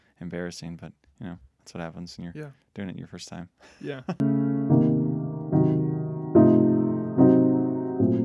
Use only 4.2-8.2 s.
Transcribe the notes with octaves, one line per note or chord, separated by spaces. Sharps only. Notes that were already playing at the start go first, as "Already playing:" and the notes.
Already playing: C#3 A3 C#4
C3 D#3 A#3
C3 D#3 F#3
C3 F3 A3 D#4
C3 F#3 C4 D#4
A#2 F#3 A3 C4